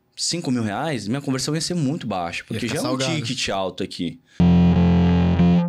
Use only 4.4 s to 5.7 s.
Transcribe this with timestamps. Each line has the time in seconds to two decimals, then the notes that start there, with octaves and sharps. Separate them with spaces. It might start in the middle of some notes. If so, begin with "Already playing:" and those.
Already playing: F2 C3 F3
4.76 F3
5.39 F3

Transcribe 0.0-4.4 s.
5 mil reais, minha conversão ia ser muito baixa, porque já é um ticket alto aqui.